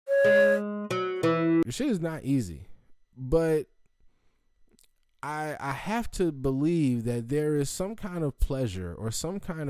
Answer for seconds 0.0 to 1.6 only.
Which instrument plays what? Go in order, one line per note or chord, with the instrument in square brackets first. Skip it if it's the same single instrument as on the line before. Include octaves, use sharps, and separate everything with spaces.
[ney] C#5
[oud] G#3
F#3
E3